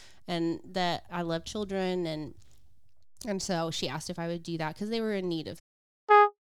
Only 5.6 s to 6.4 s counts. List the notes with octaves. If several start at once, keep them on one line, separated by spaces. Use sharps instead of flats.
G#4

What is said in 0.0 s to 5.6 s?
and that i love children and and so she asked if i would do that because they were in need of